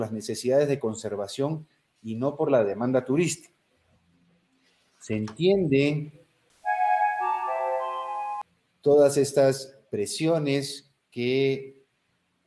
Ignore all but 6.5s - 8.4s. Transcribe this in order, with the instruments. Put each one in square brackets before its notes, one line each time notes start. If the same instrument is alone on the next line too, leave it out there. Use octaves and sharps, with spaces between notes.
[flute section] E5 F#5 G#5 G#6
F#4 A5 A#5 D6
C5 E5 G5 A5
G#5 C6
G#5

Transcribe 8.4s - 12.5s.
todas estas presiones que